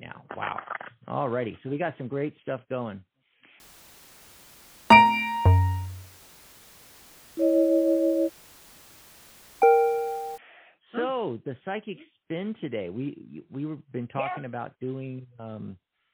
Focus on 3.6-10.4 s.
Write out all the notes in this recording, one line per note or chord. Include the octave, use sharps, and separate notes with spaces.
A3 A#5 D7
F#2
E4 C#5 D#5
A#4 G5